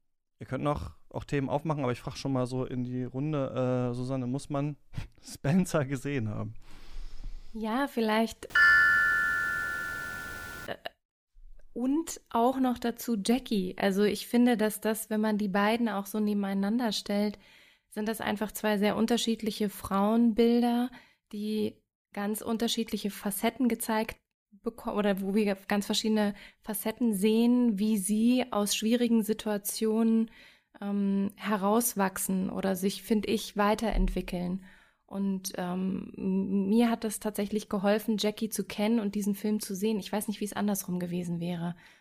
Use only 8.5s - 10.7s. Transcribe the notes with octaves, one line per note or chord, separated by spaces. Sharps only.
F6 F#6 A6 F#7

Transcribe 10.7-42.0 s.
Äh, und auch noch dazu Jackie. Also ich finde, dass das, wenn man die beiden auch so nebeneinander stellt, sind das einfach zwei sehr unterschiedliche Frauenbilder, die ganz unterschiedliche Facetten gezeigt bekommen oder wo wir ganz verschiedene Facetten sehen, wie sie aus schwierigen Situationen ähm, herauswachsen oder sich, finde ich, weiterentwickeln. Und ähm, mir hat das tatsächlich geholfen, Jackie zu kennen und diesen Film zu sehen. Ich weiß nicht, wie es andersrum gewesen wäre.